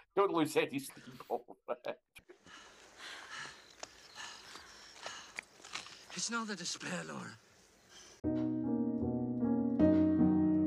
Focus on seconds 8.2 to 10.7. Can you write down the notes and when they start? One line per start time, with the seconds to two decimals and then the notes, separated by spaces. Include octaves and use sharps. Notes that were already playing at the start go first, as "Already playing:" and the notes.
8.24 B2 D#4
8.63 A#3 C#4
9.01 B2
9.40 A#3 C#4
9.80 F#2 D#4
10.19 D#3 F#3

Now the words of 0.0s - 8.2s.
Don't lose any sleep over it. It's not the despair, Laura.